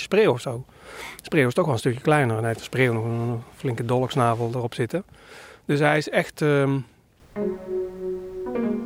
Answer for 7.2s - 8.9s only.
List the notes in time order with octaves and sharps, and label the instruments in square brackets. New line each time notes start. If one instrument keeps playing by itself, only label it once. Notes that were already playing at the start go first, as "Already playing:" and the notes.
[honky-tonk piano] G#3
F#3
B3
A#3
G#3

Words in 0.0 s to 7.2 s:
spreeuw of zo. Spreeuw is toch wel een stukje kleiner. En hij heeft een spreeuw nog een flinke dolksnavel erop zitten. Dus hij is echt um,